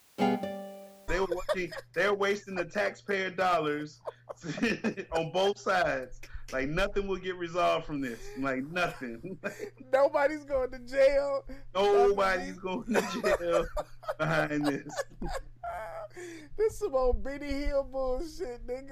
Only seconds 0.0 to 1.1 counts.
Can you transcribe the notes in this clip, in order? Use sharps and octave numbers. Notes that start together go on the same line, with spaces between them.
B2 G3 B3 G#4 F5 G5
D5